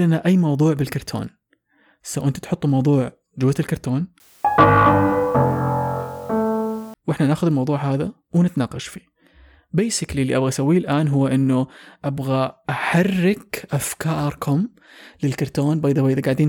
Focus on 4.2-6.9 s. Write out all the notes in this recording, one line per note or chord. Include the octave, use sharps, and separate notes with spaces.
G#5
G#1
G2
B4
F1
A3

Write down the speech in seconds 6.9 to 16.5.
وإحنا ناخذ الموضوع هذا ونتناقش فيه. basically اللي أبغى أسويه الآن هو إنه أبغى أحرك أفكاركم للكرتون. by the إذا قاعدين